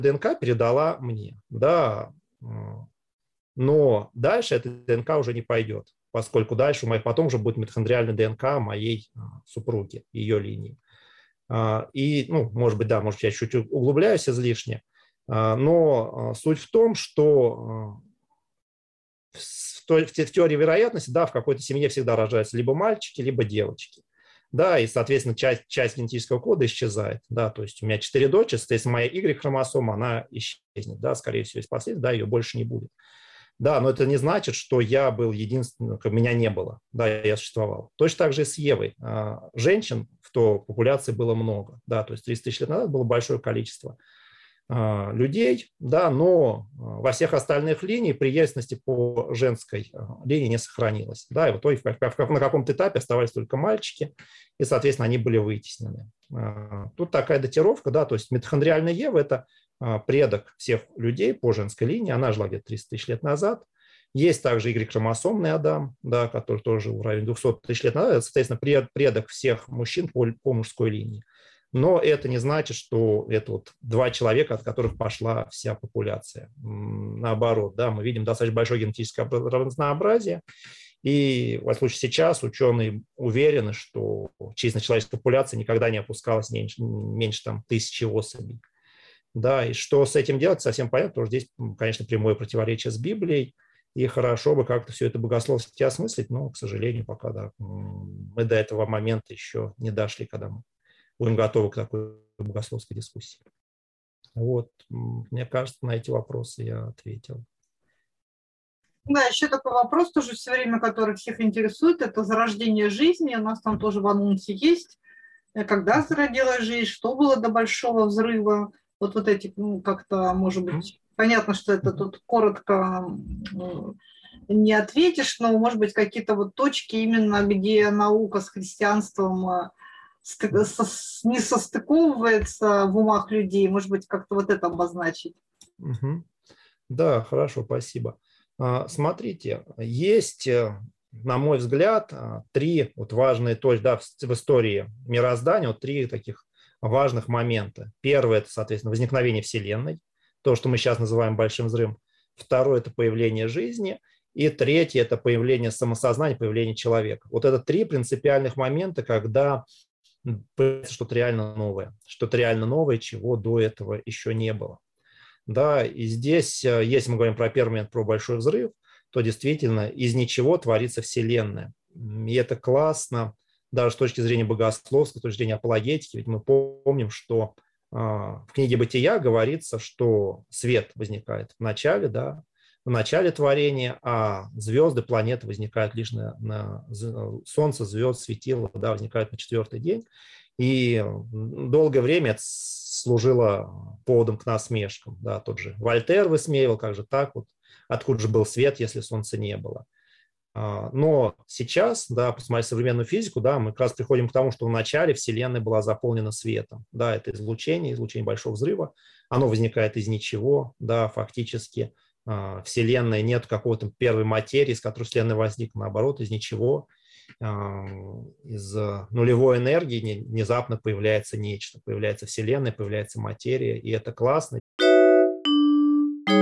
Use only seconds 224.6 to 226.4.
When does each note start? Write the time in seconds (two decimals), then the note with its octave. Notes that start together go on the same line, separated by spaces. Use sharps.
224.79 D#4 F#4 B4 C#5 E5
225.45 D4
226.27 G3 D#4 G#4 C#5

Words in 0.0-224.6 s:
ДНК передала мне, да, а, но дальше эта ДНК уже не пойдет, поскольку дальше у моей потом уже будет митохондриальная ДНК моей супруги, ее линии. И, ну, может быть, да, может, я чуть углубляюсь излишне, но суть в том, что в, теории вероятности, да, в какой-то семье всегда рождаются либо мальчики, либо девочки. Да, и, соответственно, часть, часть генетического кода исчезает. Да, то есть у меня четыре дочери, соответственно, моя Y-хромосома, она исчезнет. Да, скорее всего, из последствий, да, ее больше не будет. Да, но это не значит, что я был единственным, меня не было. Да, я существовал. Точно так же и с Евой. А, женщин то популяции было много. Да, то есть 30 тысяч лет назад было большое количество. А, людей, да, но а, во всех остальных линиях преемственности по женской а, линии не сохранилось. Да, и в итоге на каком-то этапе оставались только мальчики, и, соответственно, они были вытеснены. Тут такая датировка, да, то есть митохондриальная Ева– это предок всех людей по женской линии, она жила где-то 30 тысяч лет назад. Есть также Y-хромосомный Адам, да, который тоже в районе 200 тысяч лет назад, соответственно, предок всех мужчин по, по мужской линии. Но это не значит, что это вот два человека, от которых пошла вся популяция. Наоборот, да, мы видим достаточно большое генетическое разнообразие. И, в случае сейчас, ученые уверены, что численность человеческой популяции никогда не опускалась меньше, меньше там, тысячи особей. Да, и что с этим делать, совсем понятно, потому что здесь, конечно, прямое противоречие с Библией, и хорошо бы как-то все это богословски осмыслить, но, к сожалению, пока да, мы до этого момента еще не дошли, когда мы будем готовы к такой богословской дискуссии. Вот, мне кажется, на эти вопросы я ответил. Да, еще такой вопрос тоже все время, который всех интересует, это зарождение жизни. У нас там тоже в анонсе есть. Э, когда зародилась жизнь, что было до большого взрыва. Вот вот эти, ну, как-то, может быть, понятно, что это тут коротко не ответишь, но, может быть, какие-то вот точки именно, где наука с христианством э, не состыковывается в умах людей? Может быть, как-то вот это обозначить? Угу. Да, хорошо, спасибо. А, смотрите, есть, э, на мой взгляд, а, три вот важные точки да, в истории мироздания, вот три таких важных момента. Первое– это, соответственно, возникновение Вселенной, то, что мы сейчас называем большим взрывом. Второе– это появление жизни. И третье– это появление самосознания, появление человека. Вот это три принципиальных момента, когда что-то реально новое, что-то реально новое, чего до этого еще не было. Да, и здесь, э, если мы говорим про первый момент, про большой взрыв, то действительно из ничего творится Вселенная. И это классно, даже с точки зрения богословской, с точки зрения апологетики, ведь мы помним, что в книге «Бытия» говорится, что свет возникает в начале, да, в начале творения, а звезды, планеты возникают лишь на, на Солнце, звезд, светило, да, возникают на четвертый день. И долгое время это служило поводом к насмешкам. Да, тот же Вольтер высмеивал, как же так вот, откуда же был свет, если Солнца не было. А, но сейчас, да, посмотрев современную физику, да, мы как раз приходим к тому, что в начале Вселенная была заполнена светом. Да, это излучение, излучение большого взрыва. Оно возникает из ничего, да, фактически а, Вселенной нет какого-то первой материи, из которой Вселенная возникла, наоборот, из ничего. из нулевой энергии внезапно появляется нечто, появляется Вселенная, появляется материя, и это классно,